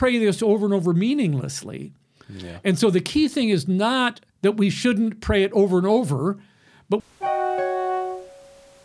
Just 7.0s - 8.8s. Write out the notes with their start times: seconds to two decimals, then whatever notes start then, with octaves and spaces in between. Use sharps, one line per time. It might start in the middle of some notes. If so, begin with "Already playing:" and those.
7.22 F#4 D#5 F#5 G5
7.58 C#5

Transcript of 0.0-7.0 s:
pray this over and over meaninglessly. Yeah. And so the key thing is not that we shouldn't pray it over and over, but